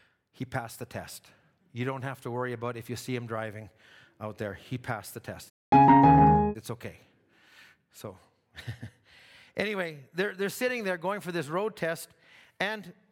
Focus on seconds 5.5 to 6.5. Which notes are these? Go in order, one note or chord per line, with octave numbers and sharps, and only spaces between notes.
C#3 G#5
C#3 A#5
D#2 G#5
G#3 G#5